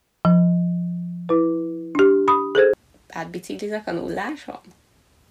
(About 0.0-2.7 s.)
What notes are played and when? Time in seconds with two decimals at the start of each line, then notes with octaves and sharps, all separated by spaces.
0.25 F3
1.29 E4 B4
1.95 D4 G4
2.28 B5 D#6
2.55 G#4 A4 C5 G#6